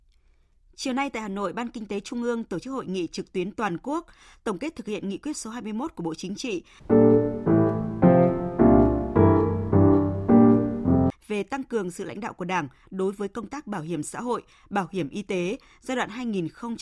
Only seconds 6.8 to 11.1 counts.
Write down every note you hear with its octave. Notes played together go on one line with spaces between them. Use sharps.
A#2 G3 D4 A4
A2 E3 G3
C3 F3 C4 F4
C2 A#2 G3 D4 F4
G2 E3 A3 E4 A#4
G2 E3 G3 D4
A#2 G3 A#3 D4 G4
F2 C3 G3